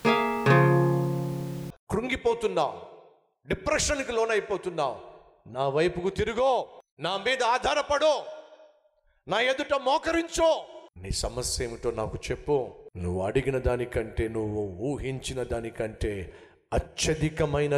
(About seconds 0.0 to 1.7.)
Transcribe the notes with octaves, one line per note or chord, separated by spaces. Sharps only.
A#3 G#4 E5 F5
C#3 F3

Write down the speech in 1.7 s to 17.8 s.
కృంగిపోతున్నావు? డిప్రెషన్కి లోనైపోతున్నావు? నా వైపుకు తిరుగో. నా మీద ఆధారపడో. నా ఎదుట మోకరించో. నీ సమస్య ఏమిటో నాకు చెప్పు. నువ్వు అడిగిన దానికంటే నువ్వు ఊహించిన దానికంటే అత్యధికమైన